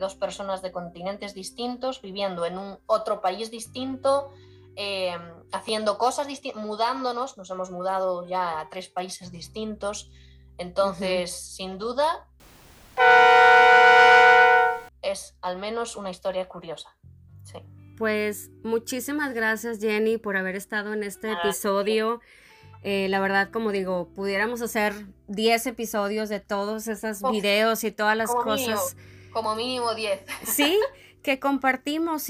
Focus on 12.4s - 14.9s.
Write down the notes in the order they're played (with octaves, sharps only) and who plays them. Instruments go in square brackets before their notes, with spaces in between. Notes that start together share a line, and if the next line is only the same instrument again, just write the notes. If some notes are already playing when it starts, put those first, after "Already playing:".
[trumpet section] A#4 B4 F#5